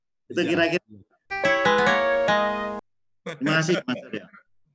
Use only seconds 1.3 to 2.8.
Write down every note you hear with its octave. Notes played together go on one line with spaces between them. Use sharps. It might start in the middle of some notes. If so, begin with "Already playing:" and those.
Already playing: G4
E4 C#5
G#3 B4
B3
A#3 C#5
G#3 D#5